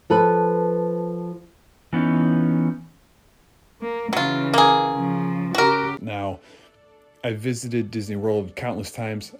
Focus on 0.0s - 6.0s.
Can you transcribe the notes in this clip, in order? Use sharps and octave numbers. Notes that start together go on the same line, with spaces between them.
F3 A4 B4
E3 B3 C#4 D#4
A#3
C#3 E3 F#3 F4
A#3 G#4
C#3 F3
C#3 F#4 G4 A#4